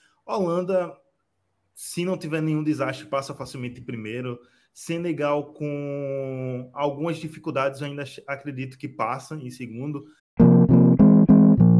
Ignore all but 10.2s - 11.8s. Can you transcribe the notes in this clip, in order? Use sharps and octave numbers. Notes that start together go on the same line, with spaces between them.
C3 F3 A#3
C3 F3 A#3
E3 G#3 C4
E3 G#3 C4
A#2 F3 A#3